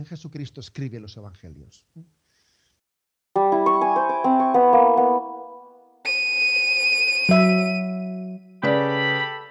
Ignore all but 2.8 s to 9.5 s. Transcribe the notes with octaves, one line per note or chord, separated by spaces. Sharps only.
G3
E4
C#6
G#5
C5
D6
C4
C#6
B3
A#3
B3
D#7
F#3 E5
C#3 G4 A4 B4 D5 B5